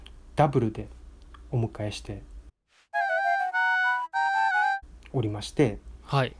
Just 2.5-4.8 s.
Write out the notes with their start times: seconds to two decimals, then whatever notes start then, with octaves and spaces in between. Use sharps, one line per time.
2.94 F5 G#5
3.01 G5
3.08 E5 F#5
3.18 G5
3.24 F5
3.39 F#5
3.53 F#5 A#5
3.84 B5
4.14 G5 A#5
4.34 A5
4.51 F#5 G#5
4.63 G5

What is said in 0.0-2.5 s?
ダブルでお迎えして